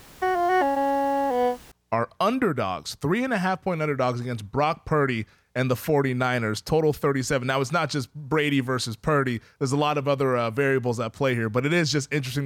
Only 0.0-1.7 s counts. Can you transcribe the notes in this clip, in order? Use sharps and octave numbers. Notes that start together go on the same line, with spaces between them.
F#4
F4
F#4
C#4
C#4
B3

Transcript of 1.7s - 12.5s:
are underdogs, three and a half point underdogs against Brock Purdy and the 49ers, total 37. Now, it's not just Brady versus Purdy. There's a lot of other uh, variables at play here, but it is just interesting